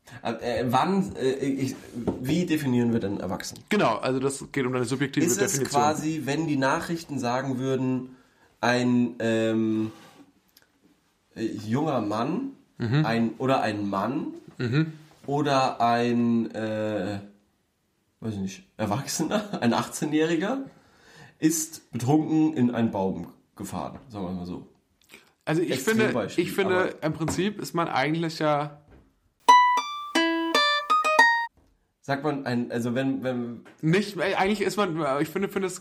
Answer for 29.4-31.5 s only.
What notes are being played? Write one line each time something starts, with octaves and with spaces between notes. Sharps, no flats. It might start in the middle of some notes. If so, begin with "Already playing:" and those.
B5
D6
E4
D5
D#6
D#5
A#5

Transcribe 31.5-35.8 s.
Sagt man ein, also wenn, wenn, nicht, äh, eigentlich ist man, ich finde, finde es